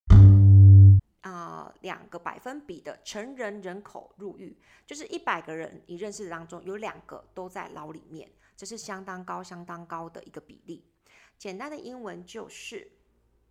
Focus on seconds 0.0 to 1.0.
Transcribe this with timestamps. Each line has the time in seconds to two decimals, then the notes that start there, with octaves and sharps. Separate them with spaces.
0.10 G2 C4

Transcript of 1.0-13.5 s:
啊、呃、两个百分比的成人人口入狱，就是一百个人你认识当中有两个都在牢里面，这是相当高、相当高的一个比例。简单的英文就是